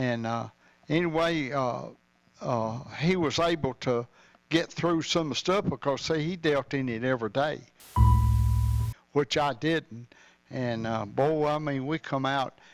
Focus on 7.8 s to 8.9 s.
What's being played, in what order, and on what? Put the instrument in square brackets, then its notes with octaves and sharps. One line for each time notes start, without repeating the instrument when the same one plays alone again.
[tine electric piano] G#1 C#2 A2 B5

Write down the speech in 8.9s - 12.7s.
which I didn't. And uh, boy, I mean, we come out